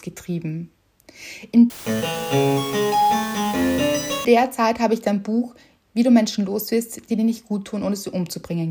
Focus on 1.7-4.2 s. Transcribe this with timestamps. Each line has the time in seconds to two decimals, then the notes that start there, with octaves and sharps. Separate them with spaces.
1.87 A2
2.02 E3
2.31 C#3
2.57 C#6
2.73 G#3
2.92 G#5
3.11 A3
3.35 G#3
3.54 F2
3.78 D3
3.95 B5
4.10 C#5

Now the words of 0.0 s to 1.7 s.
getrieben. In